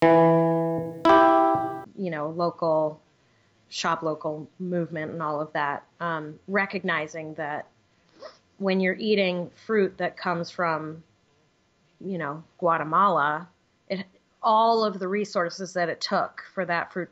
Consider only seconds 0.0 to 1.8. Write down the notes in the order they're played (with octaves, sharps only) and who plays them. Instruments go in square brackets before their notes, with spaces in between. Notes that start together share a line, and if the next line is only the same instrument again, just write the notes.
[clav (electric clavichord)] E3
E4 G4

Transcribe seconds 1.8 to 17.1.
you know local shop local movement and all of that. Um, recognizing that when you're eating fruit that comes from you know Guatemala, it all of the resources that it took for that fruit